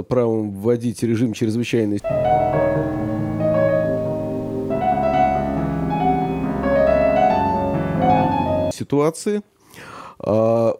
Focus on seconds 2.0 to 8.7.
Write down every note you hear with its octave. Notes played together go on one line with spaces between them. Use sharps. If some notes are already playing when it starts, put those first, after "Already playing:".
E5
E1 D#5
F#5
D#3
E5
D#3 C#5
D#3
A2
E3
E3 D#5
C#5
A2
D#5
C3
D#3
C3
C3
C#2 E5
F#5
C#2 F#5
E5
C#2 F#5
C#2
E3
C2
G#5
C3 F#5
C3
C#2
C#2 C#5
D#5
C#2 E5
E5
C#2
F#5
F#2 A5
F#2
E3
G#1
F#5
G#5
F#1 A5
G#5
F#2
D#5